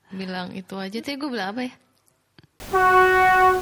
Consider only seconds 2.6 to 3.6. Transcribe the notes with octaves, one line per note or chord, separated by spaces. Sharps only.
F#4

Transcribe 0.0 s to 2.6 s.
bilang itu aja Tadi gue bilang apa ya